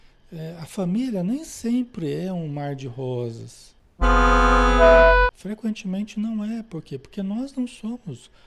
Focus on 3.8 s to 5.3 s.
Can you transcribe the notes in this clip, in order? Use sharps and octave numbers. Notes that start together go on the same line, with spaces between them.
F#1 F3 B3 C4 G#4
B4 E5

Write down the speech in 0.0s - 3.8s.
é, a família nem sempre é um mar de rosas.